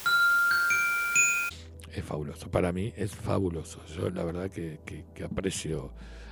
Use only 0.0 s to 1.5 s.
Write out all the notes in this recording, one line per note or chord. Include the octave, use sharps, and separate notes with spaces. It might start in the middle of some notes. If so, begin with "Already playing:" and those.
F6
G6
D7
D#7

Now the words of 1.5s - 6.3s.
es fabuloso. Para mí es fabuloso. Yo la verdad que, aprecio